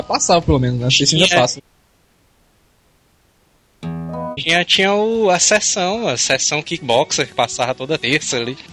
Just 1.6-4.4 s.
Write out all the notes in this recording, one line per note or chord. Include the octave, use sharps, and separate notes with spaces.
E2
B3 D#5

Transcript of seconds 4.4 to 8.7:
tinha, tinha o, a sessão, a sessão kickboxer que passava toda terça ali.